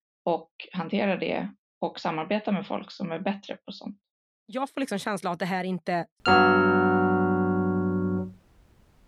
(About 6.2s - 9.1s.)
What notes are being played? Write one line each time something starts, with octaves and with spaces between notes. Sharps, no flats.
G2 F#3 B3 F6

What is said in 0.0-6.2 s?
och hantera det och samarbeta med folk som är bättre på sånt. Jag får liksom känslan av att det här inte är